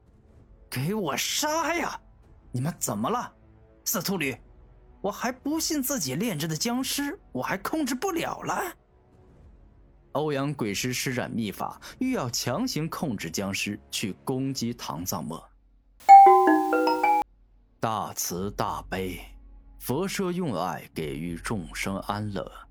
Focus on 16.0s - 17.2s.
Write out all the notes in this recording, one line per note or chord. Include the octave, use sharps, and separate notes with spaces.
G5
F#4
D#4
B4
A#5
G#5